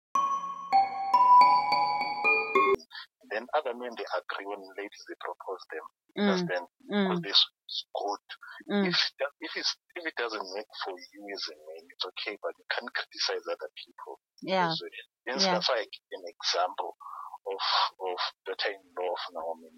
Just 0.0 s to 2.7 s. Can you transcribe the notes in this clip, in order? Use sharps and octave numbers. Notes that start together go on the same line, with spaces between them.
C#6
G5
B5
G#5
G#5
G#5
A4
G4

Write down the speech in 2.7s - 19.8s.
And then other men, they agree when ladies, they propose them. Mm, Understand? Because mm, this is good. mm. If, if, it's, if it doesn't work for you as a man, it's okay, but you can't criticize other people. Yeah. So, hence, Yeah. that's why I give an example of, of daughter-in-law of Naomi.